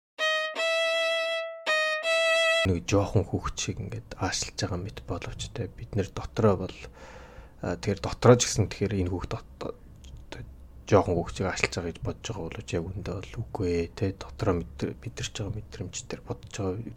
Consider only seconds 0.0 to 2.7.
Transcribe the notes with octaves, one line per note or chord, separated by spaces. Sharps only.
D#5
E5
D#5
E5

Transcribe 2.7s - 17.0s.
нэг жоохон шиг ингээд аашлж байгаа мэт боловч те бид нэр дотроо бол тэгэхээр дотроо ч гэсэн тэгэхээр энэ хүүхд жоохон хүүхдийг аашлж байгаа гэж бодож байгаа бол яг үндэ бол үгүй ээ те дотроо мэдэрч байгаа мэдрэмж төр бодож байгаа